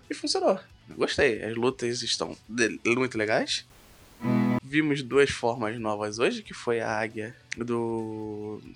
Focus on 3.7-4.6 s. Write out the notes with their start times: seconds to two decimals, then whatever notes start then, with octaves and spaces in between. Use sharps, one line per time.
4.23 B2 G#3 B3 E4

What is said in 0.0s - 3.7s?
E funcionou. Gostei, as lutas estão muito legais.